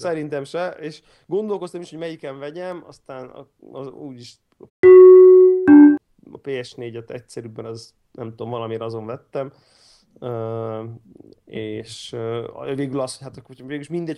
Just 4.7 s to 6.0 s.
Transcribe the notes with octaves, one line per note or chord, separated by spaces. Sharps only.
F#4
D4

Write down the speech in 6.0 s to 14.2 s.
a PS4-et egyszerűbben az, nem tudom, valamire azon vettem. Uh, és uh, végül az, hát akkor végül is mindegy,